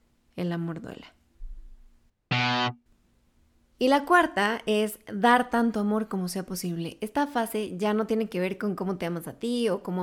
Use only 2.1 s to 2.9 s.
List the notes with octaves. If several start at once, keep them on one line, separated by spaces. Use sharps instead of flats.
B2